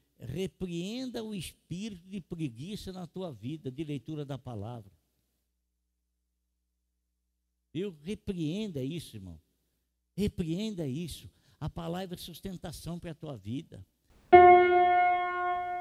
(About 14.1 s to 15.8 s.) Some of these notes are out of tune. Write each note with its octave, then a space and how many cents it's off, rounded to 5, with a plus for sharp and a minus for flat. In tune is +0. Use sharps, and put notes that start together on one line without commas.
F4 +40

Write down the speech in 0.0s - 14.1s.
Repreenda o espírito de preguiça na tua vida, de leitura da palavra. Eu repreenda isso, irmão. Repreenda isso. A palavra é sustentação para a tua vida.